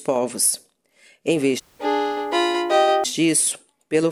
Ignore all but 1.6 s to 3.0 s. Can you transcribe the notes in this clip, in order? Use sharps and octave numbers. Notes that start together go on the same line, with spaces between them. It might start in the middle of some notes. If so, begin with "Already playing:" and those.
D4 G#4
F4 B5
G4 D#5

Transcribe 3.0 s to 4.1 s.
disso, pelo